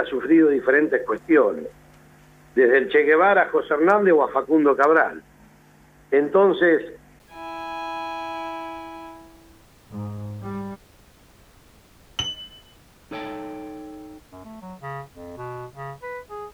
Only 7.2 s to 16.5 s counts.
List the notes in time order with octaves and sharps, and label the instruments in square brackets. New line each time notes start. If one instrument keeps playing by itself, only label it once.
[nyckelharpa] E4 G#5
[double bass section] G#2
G3
[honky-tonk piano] F#7
[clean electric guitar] D#4 A4 C#5 D#5 G5 A5
[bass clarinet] F#2
A3
F#3
C#3
F2
B2
C#3
B4
G#4